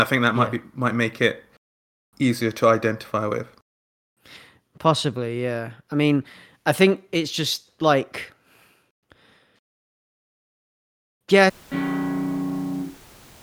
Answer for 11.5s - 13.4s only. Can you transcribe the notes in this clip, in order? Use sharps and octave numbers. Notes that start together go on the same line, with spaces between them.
D#3 F#3 C#4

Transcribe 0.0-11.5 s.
think that might Yeah. be might make it easier to identify with. Possibly, yeah. I mean, I think it's just like. Yeah,